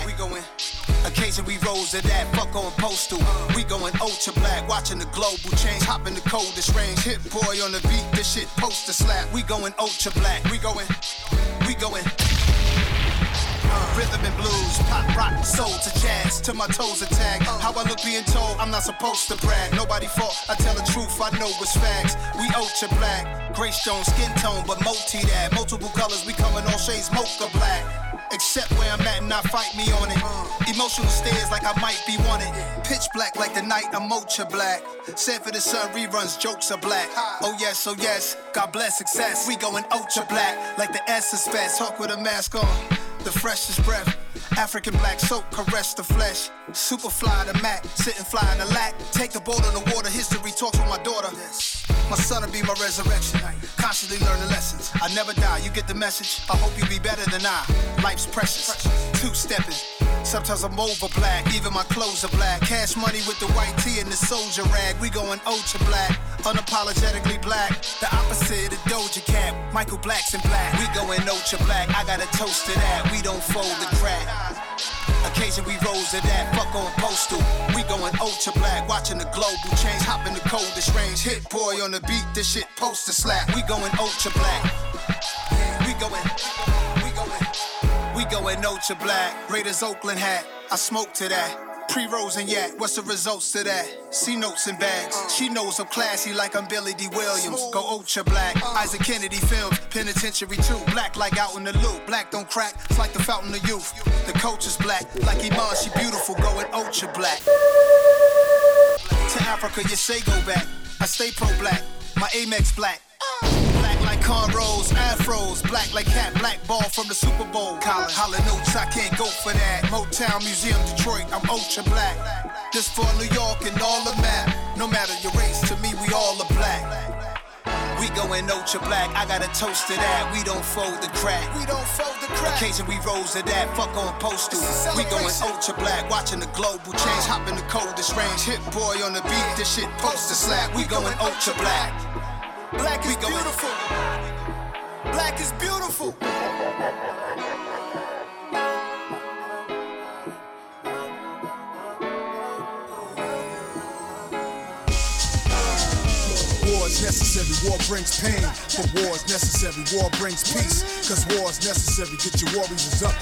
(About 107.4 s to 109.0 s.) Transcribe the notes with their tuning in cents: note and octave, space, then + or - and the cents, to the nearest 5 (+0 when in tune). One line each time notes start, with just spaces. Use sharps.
D5 -25